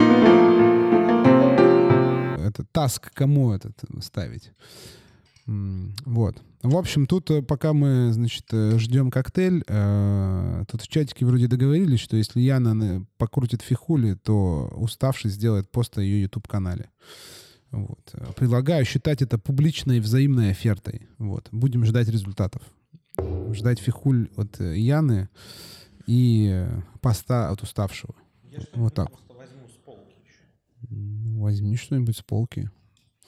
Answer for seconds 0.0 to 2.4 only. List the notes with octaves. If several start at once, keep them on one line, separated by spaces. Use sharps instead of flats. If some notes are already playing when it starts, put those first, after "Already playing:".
Already playing: A#2 F3 D#4 F4
B3
A3
F3 A#3
A#2
F3 A3
A#3
C3 C4
C#4
F3 G4
C3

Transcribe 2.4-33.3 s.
Это таск кому этот ставить? Вот. В общем, тут э, пока мы, значит, э, ждем коктейль, э, тут в чатике вроде договорились, что если Яна э, покрутит фихули, то уставший сделает пост на ее YouTube-канале. Вот. Э, Предлагаю считать это публичной взаимной офертой. Вот. Будем ждать результатов. Ждать фихуль от э, Яны и поста от уставшего. Вот так. возьму с полки еще. Ну, Возьми что-нибудь с полки.